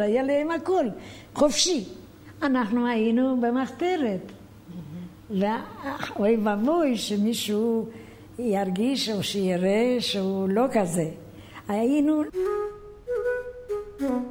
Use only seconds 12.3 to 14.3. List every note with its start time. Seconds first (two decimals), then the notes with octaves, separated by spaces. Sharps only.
12.34 F#4
12.46 G#4
13.07 B4
13.16 G#4
13.24 B4
13.69 G#4
14.00 C#4
14.09 B3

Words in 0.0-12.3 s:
היה להם הכל, חופשי. אנחנו היינו במחתרת. ואוי ואבוי שמישהו ירגיש או שיראה שהוא לא כזה. היינו